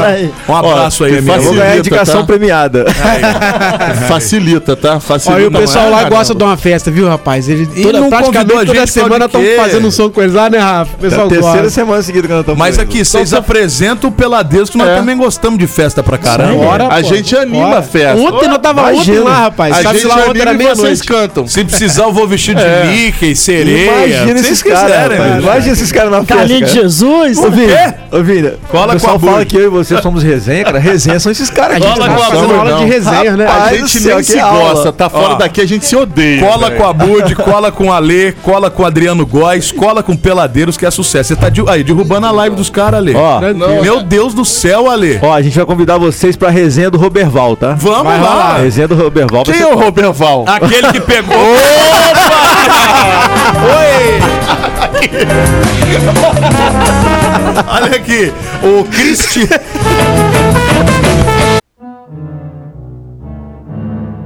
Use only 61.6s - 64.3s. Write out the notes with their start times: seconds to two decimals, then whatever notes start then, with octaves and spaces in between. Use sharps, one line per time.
61.78 B3
62.08 F2 D3 D#3
62.68 B1
63.19 D2 D#3 A3
63.65 D2 G#2 D3 E3 A3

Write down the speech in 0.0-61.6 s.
Aí. Um abraço Ó, aí. Eu vou ganhar Facilita, indicação tá? premiada. Facilita, tá? Facilita. Olha, o pessoal lá caramba. gosta de uma festa, viu, rapaz? Ele E toda, não praticamente convidou a toda semana estão fazendo um som com eles lá, né, Rafa? O É a pessoal terceira gosta. semana seguida que nós estamos Mas com aqui, vocês apresentam o Peladeiros, que nós É. também gostamos de festa pra caramba. Bora, A pô. gente anima a festa. Ontem nós tava ontem Imagina. lá, rapaz. A Sabe gente se lá anima era e vocês cantam. Se precisar, eu vou vestir de É. Mickey, sereia. Imagina esses vocês caras, velho. Imagina esses caras na festa. Carlinhos de. Jesus. Ô, Vini, ô, Vini, Cola o com a fala Bud. que eu e você somos resenha, cara. Resenha são esses caras Cola com a Bud, aula de resenha, né? A gente nem que se gosta, tá fora daqui, a gente se odeia. Cola com a Bud, cola com a Lê, cola com o Adriano Góes, cola com Peladeiros, que é sucesso. Você tá de- aí, derrubando a live dos caras, Ale. Ó, Meu Deus do céu, Ale. ó, a gente vai convidar vocês pra resenha do Roberval, tá? Vamos Vai lá. rolar. Resenha do Roberval. Quem é o Roberval? Aquele que pegou. Oi! Olha aqui, o Cristi...